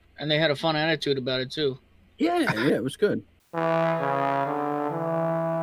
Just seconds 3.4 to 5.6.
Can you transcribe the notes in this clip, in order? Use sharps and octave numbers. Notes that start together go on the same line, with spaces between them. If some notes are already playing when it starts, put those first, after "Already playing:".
E3
C#3
D3
E3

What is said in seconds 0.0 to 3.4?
And they had a fun attitude about it too. Yeah, yeah, it was good.